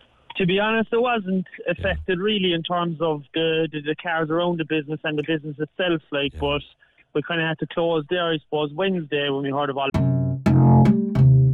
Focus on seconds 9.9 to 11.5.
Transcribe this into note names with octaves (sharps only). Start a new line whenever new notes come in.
F#2 C3
F1 F#2
G3
D#2 C3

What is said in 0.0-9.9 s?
To be honest, it wasn't affected really in terms of the, the the cars around the business and the business itself. Like, but we kind of had to close there, I suppose, Wednesday when we heard of all